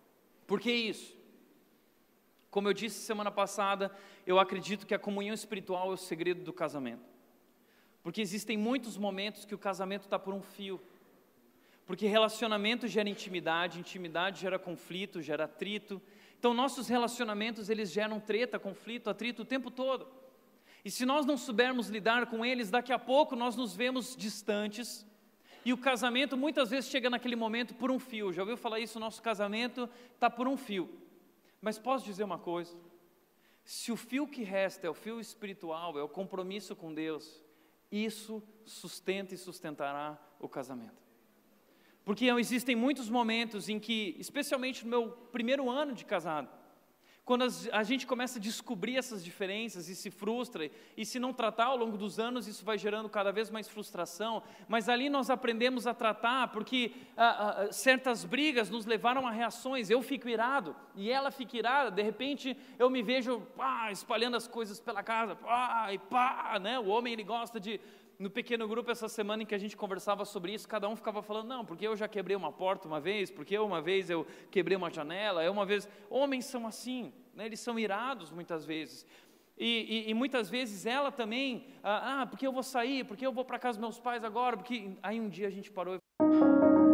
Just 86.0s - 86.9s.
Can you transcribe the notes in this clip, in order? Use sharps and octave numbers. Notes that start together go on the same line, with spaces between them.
D#4
C#4
D#4
D#4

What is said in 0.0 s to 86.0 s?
Por que isso? Como eu disse semana passada, eu acredito que a comunhão espiritual é o segredo do casamento. Porque existem muitos momentos que o casamento está por um fio. Porque relacionamento gera intimidade, intimidade gera conflito, gera atrito, então, nossos relacionamentos, eles geram treta, conflito, atrito o tempo todo. E se nós não soubermos lidar com eles, daqui a pouco nós nos vemos distantes. E o casamento muitas vezes chega naquele momento por um fio. Já ouviu falar isso? Nosso casamento está por um fio. Mas posso dizer uma coisa? Se o fio que resta é o fio espiritual, é o compromisso com Deus, isso sustenta e sustentará o casamento. Porque existem muitos momentos em que, especialmente no meu primeiro ano de casado, quando a gente começa a descobrir essas diferenças e se frustra, e se não tratar ao longo dos anos, isso vai gerando cada vez mais frustração, mas ali nós aprendemos a tratar, porque ah, ah, certas brigas nos levaram a reações. Eu fico irado e ela fica irada, de repente eu me vejo pá, espalhando as coisas pela casa, pá, e pá, né? o homem ele gosta de no pequeno grupo essa semana em que a gente conversava sobre isso, cada um ficava falando, não, porque eu já quebrei uma porta uma vez, porque uma vez eu quebrei uma janela, eu uma vez. Homens são assim, né? eles são irados muitas vezes. E, e, e, muitas vezes ela também, ah, ah, porque eu vou sair, porque eu vou para casa dos meus pais agora, porque aí um dia a gente parou e